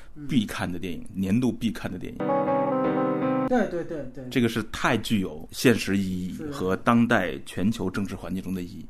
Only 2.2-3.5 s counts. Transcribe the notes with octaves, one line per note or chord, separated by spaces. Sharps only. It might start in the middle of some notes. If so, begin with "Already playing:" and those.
Already playing: C3 D#3 G3 B3
C#4
C3 C#4
C#4
C4
D#3 G3 B3
C4
C3 C4